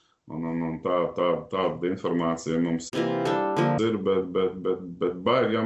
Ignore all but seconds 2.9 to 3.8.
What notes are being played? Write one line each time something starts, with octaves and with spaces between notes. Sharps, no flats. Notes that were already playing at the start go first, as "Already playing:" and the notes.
C3 E3 A#3 F4
G3 D4 A4
D3 F3 A#3